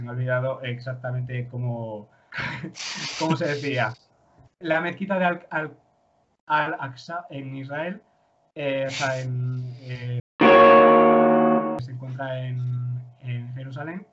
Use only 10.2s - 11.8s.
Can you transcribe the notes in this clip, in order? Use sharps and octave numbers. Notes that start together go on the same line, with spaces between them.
D#3 A#3 F#4 C#5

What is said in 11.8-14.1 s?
se encuentra en, Jerusalén